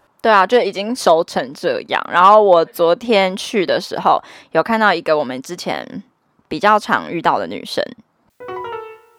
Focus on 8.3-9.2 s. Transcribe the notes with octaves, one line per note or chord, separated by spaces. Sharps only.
B4
F#4
B5
A#4
A4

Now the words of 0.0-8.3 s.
对啊，就已经熟成这样。然后我昨天去的时候，有看到一个我们之前比较常遇到的女生，